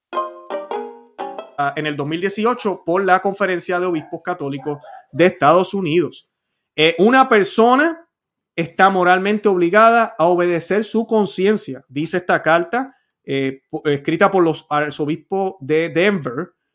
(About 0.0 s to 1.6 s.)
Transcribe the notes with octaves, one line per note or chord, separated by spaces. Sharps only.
F4 C5 D#5
G3 D#4 D5
B3 G#4 A#4
E3 G3 C#4
E5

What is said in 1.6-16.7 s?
en el 2018 por la conferencia de obispos católicos de Estados Unidos. una persona está moralmente obligada a obedecer su conciencia, dice esta carta eh, escrita por los arzobispos de Denver.